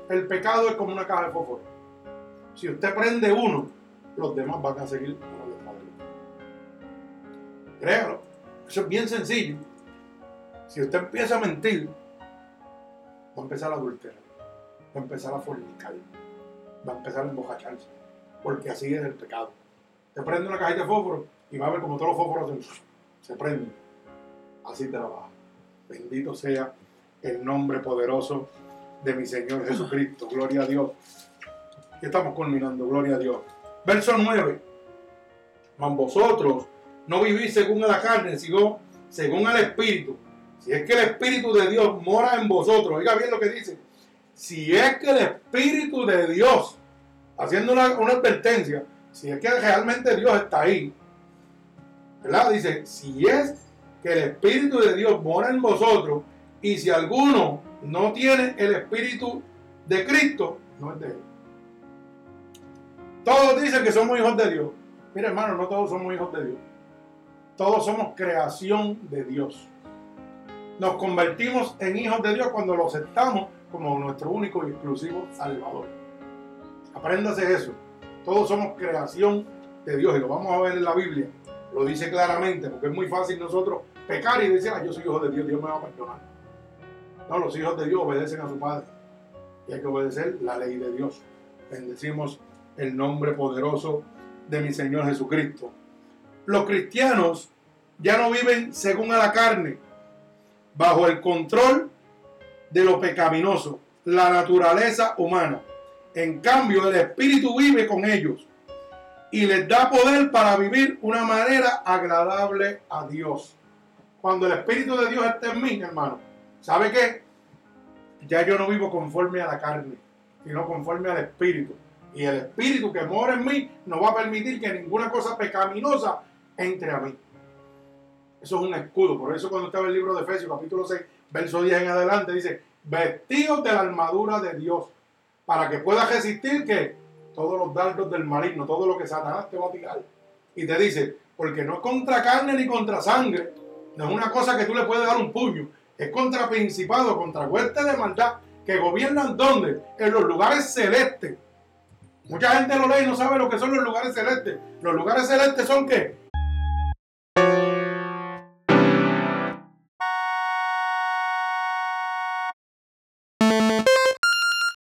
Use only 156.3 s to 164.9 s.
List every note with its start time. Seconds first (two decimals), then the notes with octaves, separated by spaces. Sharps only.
156.34 D2 G#5
157.36 F3 F#4 C#5 D6 A6
158.69 C3 E3 G3 B3 C#4 D4
160.01 F#5 A#5 C#6
163.41 A3
163.86 C5
164.23 F6